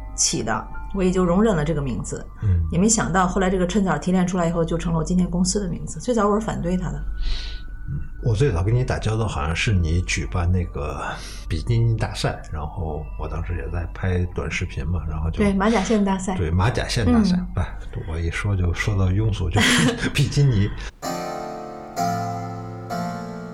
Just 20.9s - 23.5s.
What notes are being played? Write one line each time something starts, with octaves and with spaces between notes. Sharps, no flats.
D3 F3 A3 C4 D#4 D5
A2 F3 C4 F4 F5
A#2 F3 A3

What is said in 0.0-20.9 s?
起的，我也就容忍了这个名字，嗯。也没想到后来这个趁早提炼出来以后，就成了我今天公司的名字。最早我是反对他的，我最早跟你打交道，好像是你举办那个比基尼大赛，然后我当时也在拍短视频嘛，然后就对马甲线大赛，对马甲线大赛，不、我一说就说到庸俗，就是 比基尼。